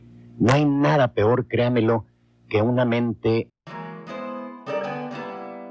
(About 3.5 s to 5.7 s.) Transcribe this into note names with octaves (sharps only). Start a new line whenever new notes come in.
E3 F#3 G#3 A#3
G#3 B3 E4 C5
G3 D#4 A4 A#4 C5 D5
D3 B3 G5 G#5
G3 A#3 B3 E4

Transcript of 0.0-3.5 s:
No hay nada peor, créamelo, que una mente